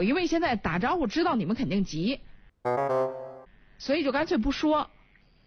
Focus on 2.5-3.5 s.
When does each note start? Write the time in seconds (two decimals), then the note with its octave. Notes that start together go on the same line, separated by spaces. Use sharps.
2.65 B2
2.77 C#3
2.89 C3